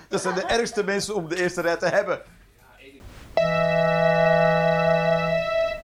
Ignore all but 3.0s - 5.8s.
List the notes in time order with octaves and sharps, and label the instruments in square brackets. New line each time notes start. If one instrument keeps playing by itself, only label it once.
[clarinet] E3 [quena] D#5 [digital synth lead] E5